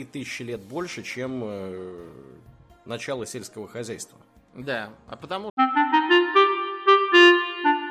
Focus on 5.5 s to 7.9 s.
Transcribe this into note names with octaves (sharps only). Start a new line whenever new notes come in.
C4
D4
D#4
F4
G4
G4
F4
D4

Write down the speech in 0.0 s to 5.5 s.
тысячи лет больше, чем э, начало сельского хозяйства. Да, а потому